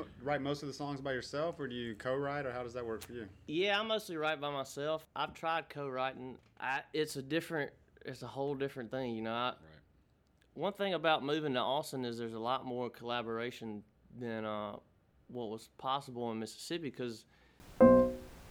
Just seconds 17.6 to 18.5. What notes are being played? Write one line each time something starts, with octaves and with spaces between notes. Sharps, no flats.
B1 C5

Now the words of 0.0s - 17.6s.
m- write most of the songs by yourself, or do you co-write, or how does that work for you? Yeah, I mostly write by myself. I've tried co-writing. I, it's a different, it's a whole different thing, you know. I, One thing about moving to Austin is there's a lot more collaboration than uh, what was possible in Mississippi because